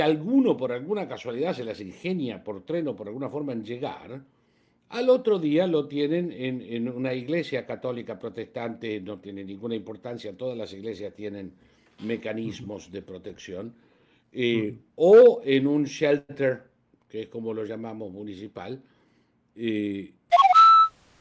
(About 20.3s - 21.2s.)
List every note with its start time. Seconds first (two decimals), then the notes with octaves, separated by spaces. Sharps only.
20.32 F5
20.37 C#6
20.43 G5
20.48 F#5
20.54 E6